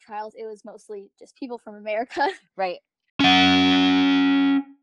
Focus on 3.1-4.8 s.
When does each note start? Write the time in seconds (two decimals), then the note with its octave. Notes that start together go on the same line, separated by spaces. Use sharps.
3.20 C#4 F#5